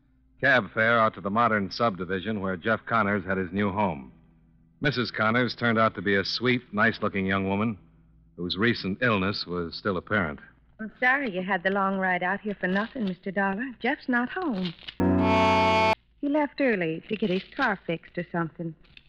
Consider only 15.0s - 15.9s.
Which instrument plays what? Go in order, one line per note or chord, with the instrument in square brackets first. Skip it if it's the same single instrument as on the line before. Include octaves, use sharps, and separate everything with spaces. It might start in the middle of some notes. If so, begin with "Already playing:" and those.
Already playing: [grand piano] F#2 F#3 B3 E4
[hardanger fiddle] A3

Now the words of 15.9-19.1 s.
He left early to get his car fixed or something.